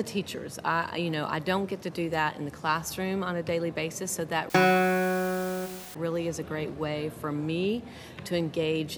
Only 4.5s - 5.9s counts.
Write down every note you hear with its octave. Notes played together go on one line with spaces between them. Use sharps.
F#3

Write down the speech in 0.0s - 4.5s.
the teachers i you know i don't get to do that in the classroom on a daily basis so that